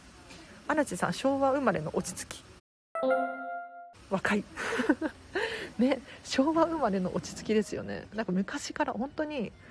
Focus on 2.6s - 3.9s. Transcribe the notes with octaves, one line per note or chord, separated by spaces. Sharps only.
E5
C4
F5